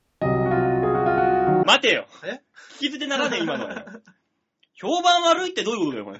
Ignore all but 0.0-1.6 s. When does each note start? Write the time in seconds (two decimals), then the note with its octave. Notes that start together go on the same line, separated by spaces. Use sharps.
0.21 C2 C3 F#3 D#5
0.46 F#4
0.51 F4
0.83 G#4
0.95 F#4
1.06 F4
1.18 F#4
1.47 D#3 F#3